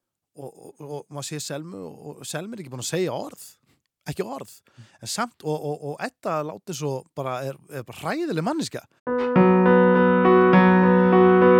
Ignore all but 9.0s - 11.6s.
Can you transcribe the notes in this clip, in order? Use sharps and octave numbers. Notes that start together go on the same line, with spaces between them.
B3
F#3
B3
B3
F#4
F#3
B3
F#4
B3